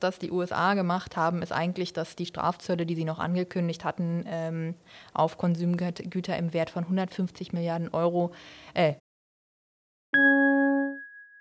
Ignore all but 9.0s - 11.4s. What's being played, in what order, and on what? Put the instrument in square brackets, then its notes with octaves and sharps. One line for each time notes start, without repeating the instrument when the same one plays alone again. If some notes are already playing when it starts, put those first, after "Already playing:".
[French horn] C#4 [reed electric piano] G#6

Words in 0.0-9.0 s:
das die USA gemacht haben, ist eigentlich, dass die Strafzölle, die sie noch angekündigt hatten, ähm, auf Konsumgüter im Wert von 150 Milliarden Euro, äh,